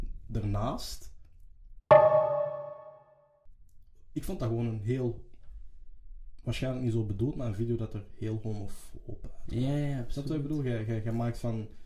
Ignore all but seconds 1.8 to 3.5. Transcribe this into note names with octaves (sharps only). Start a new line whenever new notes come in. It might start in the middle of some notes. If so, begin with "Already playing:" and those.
D5 D#5 G#5 A5 C#6